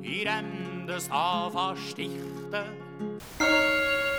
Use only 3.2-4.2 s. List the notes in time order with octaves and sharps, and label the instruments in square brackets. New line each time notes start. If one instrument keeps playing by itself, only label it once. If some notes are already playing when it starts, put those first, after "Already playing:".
[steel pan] D#4 [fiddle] C#5 [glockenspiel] F6 C7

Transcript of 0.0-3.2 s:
in das da verstichten